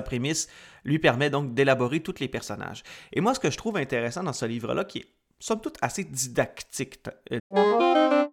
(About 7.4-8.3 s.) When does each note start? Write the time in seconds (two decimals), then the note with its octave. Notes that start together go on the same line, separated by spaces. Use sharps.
7.53 G3 G#4
7.63 G#3
7.70 A#3
7.79 C4 F4
7.95 D#4
8.11 D4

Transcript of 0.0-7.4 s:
prémisse lui permet donc d'élaborer tous les personnages. Et moi, ce que je trouve intéressant dans ce livre-là, qui est somme toute assez didactique. Euh,